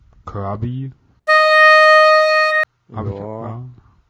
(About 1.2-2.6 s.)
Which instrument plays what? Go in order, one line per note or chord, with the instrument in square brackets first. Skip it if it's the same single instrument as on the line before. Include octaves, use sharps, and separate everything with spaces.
[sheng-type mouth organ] D#5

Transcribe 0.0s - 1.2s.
Kirby.